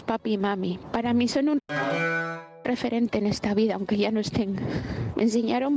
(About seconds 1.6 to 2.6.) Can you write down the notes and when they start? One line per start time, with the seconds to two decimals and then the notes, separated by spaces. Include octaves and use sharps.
1.69 D3
1.76 C3
1.83 F#2
1.90 E3